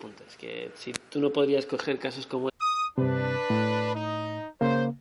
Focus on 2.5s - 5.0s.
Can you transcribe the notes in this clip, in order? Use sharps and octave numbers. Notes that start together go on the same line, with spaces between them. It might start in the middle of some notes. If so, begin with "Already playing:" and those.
D#6
G2 C3 D4 B4
A2
D#4 D#5
C#3 A#3 C5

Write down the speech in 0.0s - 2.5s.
punto. Es que si tú no podrías coger casos como